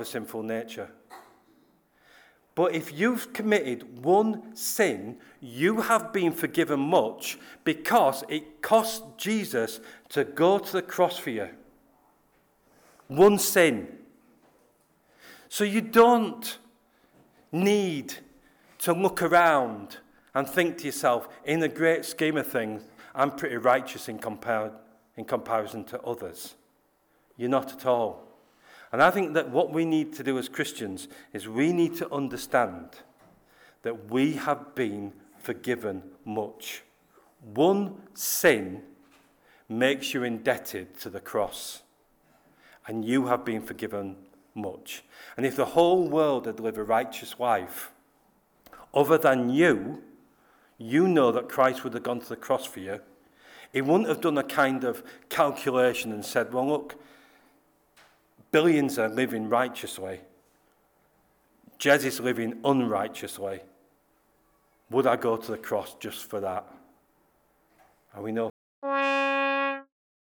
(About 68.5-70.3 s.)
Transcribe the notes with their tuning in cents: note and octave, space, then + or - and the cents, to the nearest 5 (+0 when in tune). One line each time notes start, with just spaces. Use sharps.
C#4 -15